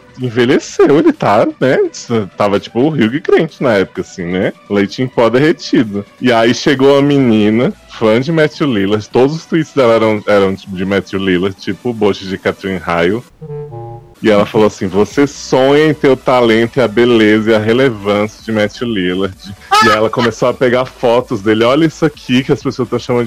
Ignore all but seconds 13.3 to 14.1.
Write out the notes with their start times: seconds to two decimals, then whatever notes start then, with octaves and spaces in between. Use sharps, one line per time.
13.41 D#3
13.47 D3
13.71 A#2